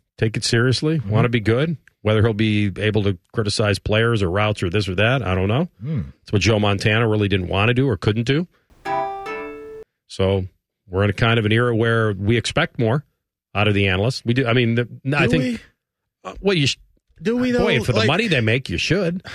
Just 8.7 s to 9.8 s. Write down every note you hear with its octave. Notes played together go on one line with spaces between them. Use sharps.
F#2 C#3 E3 B3 E4 G4
A2 G3 D4 A4